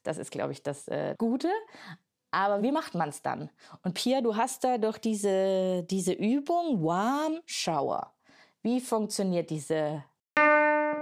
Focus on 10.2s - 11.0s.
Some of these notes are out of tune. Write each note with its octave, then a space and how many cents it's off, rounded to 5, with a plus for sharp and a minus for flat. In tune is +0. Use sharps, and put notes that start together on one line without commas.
D4 +35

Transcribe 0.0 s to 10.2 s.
Das ist, glaube ich, das äh, Gute. Aber wie macht man es dann? Und Pia, du hast da doch diese, diese Übung Warm Shower. Wie funktioniert diese